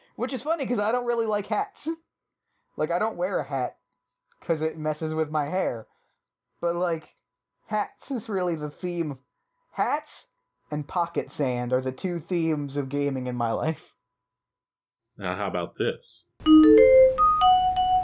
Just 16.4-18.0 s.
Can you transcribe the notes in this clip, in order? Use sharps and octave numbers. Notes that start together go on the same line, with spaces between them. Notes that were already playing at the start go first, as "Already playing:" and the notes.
D#4
A4
C5
D#6
F#5
F#5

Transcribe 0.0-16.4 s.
Which is funny because I don't really like hats. like, I don't wear a hat because it messes with my hair. But, like, hats is really the theme Hats and pocket sand are the two themes of gaming in my life. Now, how about this?